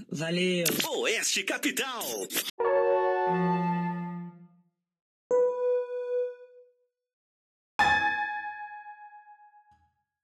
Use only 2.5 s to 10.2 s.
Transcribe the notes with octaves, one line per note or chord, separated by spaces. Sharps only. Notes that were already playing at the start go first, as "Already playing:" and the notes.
F#4 A#4 C#5 A5
F3
B4
G#5 A6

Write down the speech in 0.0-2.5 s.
Valeu! Oeste Capital.